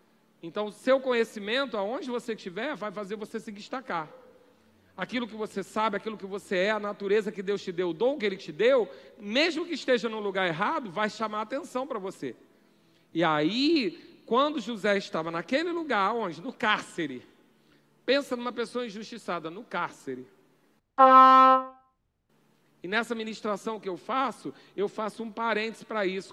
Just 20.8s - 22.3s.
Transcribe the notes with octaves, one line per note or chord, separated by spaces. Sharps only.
C4